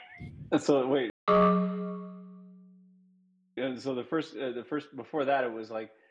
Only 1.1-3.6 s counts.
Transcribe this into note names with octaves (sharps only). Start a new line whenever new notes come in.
F#3 G#4 D#5 C#6 D6